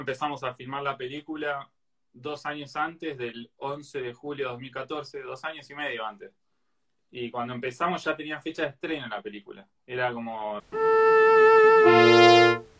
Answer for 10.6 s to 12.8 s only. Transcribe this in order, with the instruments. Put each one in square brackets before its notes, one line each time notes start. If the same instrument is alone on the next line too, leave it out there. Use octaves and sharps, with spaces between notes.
[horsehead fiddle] A4
[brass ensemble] A#2 F4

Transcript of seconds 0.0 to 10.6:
empezamos a filmar la película dos años antes del 11 de julio de 2014, dos años y medio antes. Y cuando empezamos ya tenía fecha de estreno la película. Era como